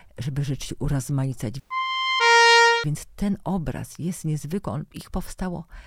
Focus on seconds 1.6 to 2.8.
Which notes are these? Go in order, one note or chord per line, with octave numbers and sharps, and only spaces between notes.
C6
A#4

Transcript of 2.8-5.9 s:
Więc ten obraz jest niezwykły. On, ich powstało